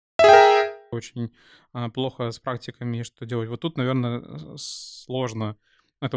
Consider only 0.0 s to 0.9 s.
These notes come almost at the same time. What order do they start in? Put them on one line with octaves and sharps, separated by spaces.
E5 G#4 G5 A#4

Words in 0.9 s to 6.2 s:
очень а, плохо с практиками, что делать. Вот тут, наверное, сложно. Это